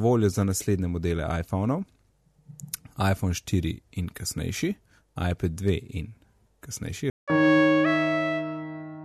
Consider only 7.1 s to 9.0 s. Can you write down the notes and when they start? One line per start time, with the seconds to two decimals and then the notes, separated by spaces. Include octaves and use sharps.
7.30 D#3 C#5
7.85 E5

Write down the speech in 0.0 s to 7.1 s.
voljo za naslednje modele iPhone-ov, iPhone 4 in kasnejši iPad 2 in kasnejši,